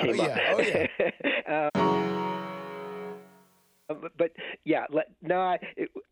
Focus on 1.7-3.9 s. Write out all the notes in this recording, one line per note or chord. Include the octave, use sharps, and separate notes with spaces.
F#2 C#3 E3 F#4 A#5 C#6